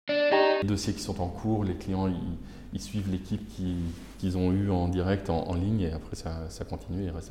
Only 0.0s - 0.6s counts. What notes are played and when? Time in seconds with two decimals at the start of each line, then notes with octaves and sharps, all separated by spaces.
0.09 D4
0.31 D#4 G4 D5 G5 A#5